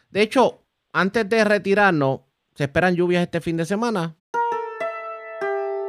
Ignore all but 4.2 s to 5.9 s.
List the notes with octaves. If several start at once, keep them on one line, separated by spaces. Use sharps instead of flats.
A#4
A4
E5
G4